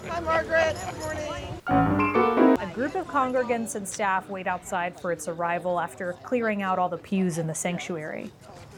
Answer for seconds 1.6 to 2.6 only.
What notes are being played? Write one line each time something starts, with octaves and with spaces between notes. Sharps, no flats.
A1 C#4 F#5 F6
G2 D4
G#4 C6 D7 E7
A#3 F#4 A4 B4 D6 C#7
C4 D#4 E4 F#4 G#4 A#4